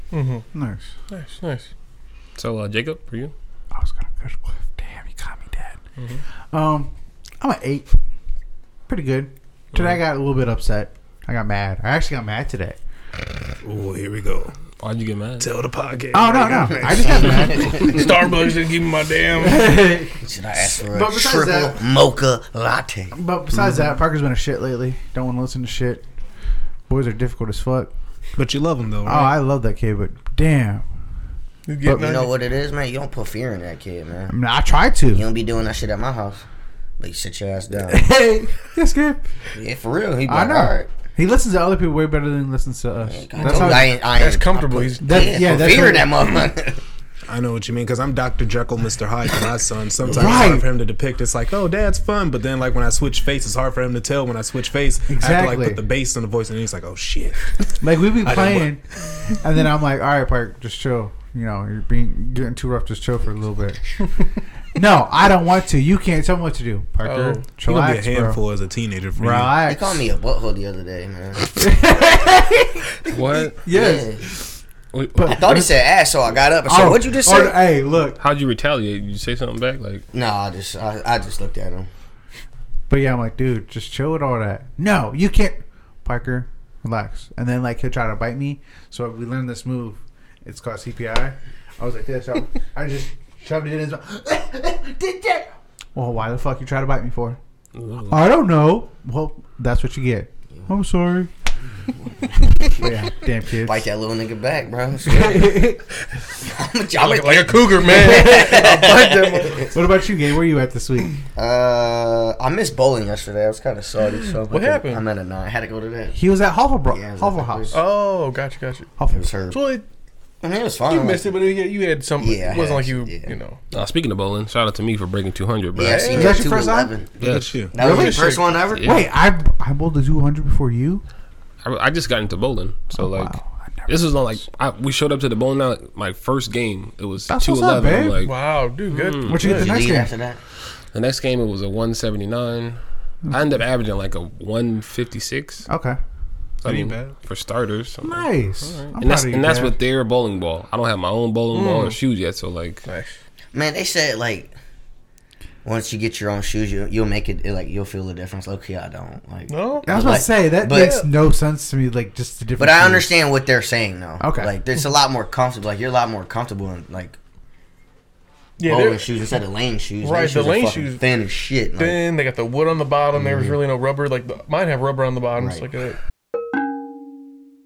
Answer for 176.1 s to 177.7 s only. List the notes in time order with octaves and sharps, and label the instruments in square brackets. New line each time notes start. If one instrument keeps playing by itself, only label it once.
[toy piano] A#4
C#4 D4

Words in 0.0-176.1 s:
hmm Nice. Nice, nice. So uh, Jacob, for you, I was gonna go. Damn, you caught me dead. Mm-hmm. Um, I'm at eight. Pretty good. Today I got a little bit upset. I got mad. I actually got mad today. Oh, here we go. why'd you get mad? Tell the podcast. Oh no, no. I just got mad. Starbucks didn't give me my damn. Should I ask for a But besides triple that- mocha latte? But besides that, Parker's been a shit lately. Don't want to listen to shit. Boys are difficult as fuck. But you love him though, Oh. I love that kid, but damn. You getting But You know what it is, man? You don't put fear in that kid, I man. mean, I tried to. You don't be doing that shit at my house. Like, sit your ass down. Hey, this kid. yeah, for real. He I know. all right. He listens to other people way better than he listens to us. I That's told how. I ain't, I That's comfortable. I He's- That- yeah, yeah, put that's fear in what- that motherfucker. I know what you mean because I'm Dr. Jekyll, Mr. Hyde for my son. Sometimes it's Right. hard for him to depict. It's like, oh, dad's fun, but then like when I switch face, it's hard for him to tell when I switch face. I have to like put the bass in the voice, and he's like, oh shit. Like we be I playing, and then I'm like, "All right, Park, just chill. You know, you're being getting too rough. Just chill for a little bit." no, I don't want to. You can't tell me what to do, Parker. Oh. He's gonna be a handful bro. as a teenager for you. He called me a butthole the other day, man. What? Yes. Wait, But- I thought he said ass, so I got up. and said, Oh, what'd you just or- say? hey, look. how'd you retaliate? Did you say something back? Like, No, I just I, I just looked at him. But yeah, I'm like, dude, just chill with all that. No, you can't. Parker, relax. And then like he'll try to bite me. So we learned this move. It's called CPI. I was like this. So I just shoved it in his mouth. Did that? Well, why the fuck you try to bite me for? ugh. I don't know. Well, that's what you get. I'm sorry. Yeah, damn kids. Bite that little nigga back, bro. like, like a cougar, man. I'll bite that mother- what about you, Gabe? Where you at this week? Uh, I missed bowling yesterday. I was kind of sorry. So What I happened? I'm at a nine. I had to go to that. He was at Hoffel, Yeah, it was Hoffel at the House. oh, gotcha, gotcha. It was her. So it, I mean, it was fun. you missed it, but it, you had some. Yeah, it wasn't had like you, yeah. you know. Uh, speaking of bowling, shout out to me for breaking 200, bro. Yeah, I seen Is that that your first time? 211. Look you. That was Really? your first one ever? Yeah. Wait, I I bowled the 200 before you. I, I just got into bowling, so Oh, like wow. This was not like I, we showed up to the bowling alley. My first game, it was That's two what's up, eleven. I'm babe. like Wow, dude, good. Mm. What you get good. the Did next you lead game? after that? the next game, it was a one seventy nine. I ended up averaging like a one fifty six. Okay. I mean, bad. for starters. I'm Nice. I'm and that's proud of and that's with their bowling ball. I don't have my own bowling ball Mm. or shoes yet, so like Nice. Man, they said like once you get your own shoes, you you'll make it like you'll feel the difference. Okay, I don't like. No, I was about Like- to say that but- makes no sense to me. Like just the difference. But I understand what they're saying though. Okay. Like it's a lot more comfortable. Like you're a lot more comfortable in like Yeah, bowling shoes instead of lane shoes. Right, Lane the shoes are lane fucking shoes- thin as shit. Like, thin. They got the wood on the bottom. There was really no rubber. Like the, mine have rubber on the bottom. It's like a